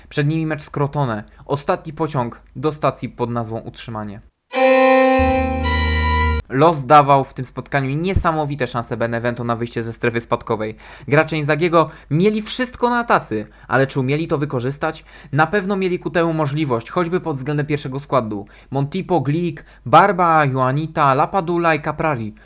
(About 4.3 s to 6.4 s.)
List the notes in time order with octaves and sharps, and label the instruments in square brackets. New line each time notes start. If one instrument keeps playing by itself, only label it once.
[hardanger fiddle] C4 B4
[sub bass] D#2
[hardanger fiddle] A#4 B5